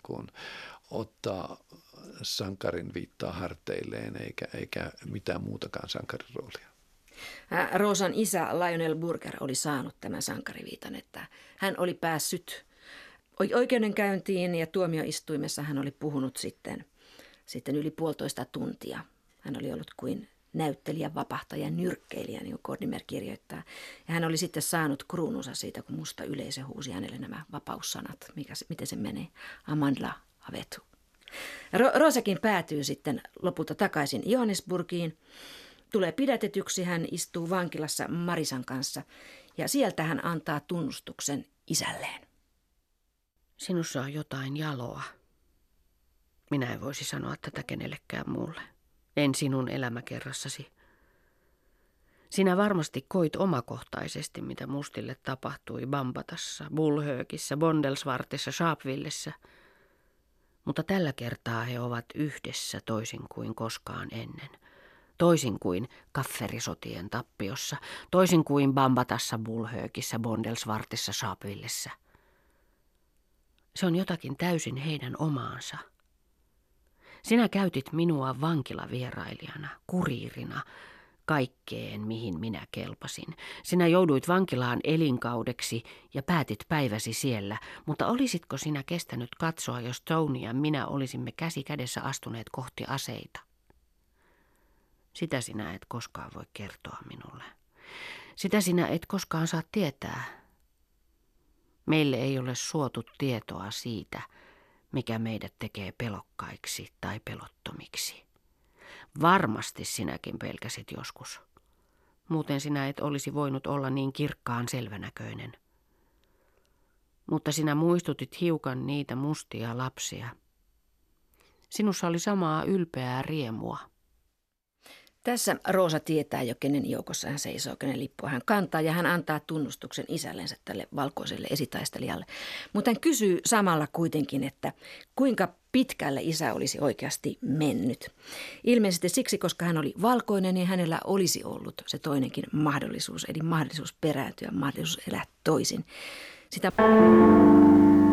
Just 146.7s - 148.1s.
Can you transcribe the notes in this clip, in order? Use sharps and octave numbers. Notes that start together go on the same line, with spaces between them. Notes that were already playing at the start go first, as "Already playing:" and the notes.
A3
F3
G2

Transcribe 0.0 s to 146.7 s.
kuin ottaa sankarin viittaa harteilleen eikä, eikä mitään muutakaan sankarin roolia. Roosan isä Lionel Burger oli saanut tämän sankariviitan, että hän oli päässyt oikeudenkäyntiin ja tuomioistuimessa hän oli puhunut sitten, sitten yli puolitoista tuntia. Hän oli ollut kuin näyttelijä, vapahtaja, nyrkkeilijä, niin kuin Kordimer kirjoittaa. Ja hän oli sitten saanut kruununsa siitä, kun musta yleisö huusi hänelle nämä vapaussanat, mikä, miten se menee. Amandla Avetu. Ro- Rosakin päätyy sitten lopulta takaisin Johannesburgiin. Tulee pidätetyksi, hän istuu vankilassa Marisan kanssa ja sieltä hän antaa tunnustuksen isälleen. Sinussa on jotain jaloa. Minä en voisi sanoa tätä kenellekään muulle. En sinun elämäkerrassasi. Sinä varmasti koit omakohtaisesti, mitä mustille tapahtui Bambatassa, Bullhökissä, Bondelsvartissa, Sharpvillessä. Mutta tällä kertaa he ovat yhdessä toisin kuin koskaan ennen. Toisin kuin kafferisotien tappiossa, toisin kuin Bambatassa, Bullhökissä, Bondelsvartissa, Sharpvillessä. Se on jotakin täysin heidän omaansa. Sinä käytit minua vankilavierailijana, kuriirina, kaikkeen, mihin minä kelpasin. Sinä jouduit vankilaan elinkaudeksi ja päätit päiväsi siellä, mutta olisitko sinä kestänyt katsoa, jos Tony ja minä olisimme käsi kädessä astuneet kohti aseita? Sitä sinä et koskaan voi kertoa minulle. Sitä sinä et koskaan saa tietää. Meille ei ole suotu tietoa siitä, mikä meidät tekee pelokkaiksi tai pelottomiksi. Varmasti sinäkin pelkäsit joskus. Muuten sinä et olisi voinut olla niin kirkkaan selvänäköinen. Mutta sinä muistutit hiukan niitä mustia lapsia. Sinussa oli samaa ylpeää riemua. Tässä Roosa tietää jo, kenen joukossa hän seisoo, kenen lippua hän kantaa ja hän antaa tunnustuksen isällensä tälle valkoiselle esitaistelijalle. Mutta hän kysyy samalla kuitenkin, että kuinka pitkälle isä olisi oikeasti mennyt. Ilmeisesti siksi, koska hän oli valkoinen, niin hänellä olisi ollut se toinenkin mahdollisuus, eli mahdollisuus perääntyä, mahdollisuus elää toisin. Sitä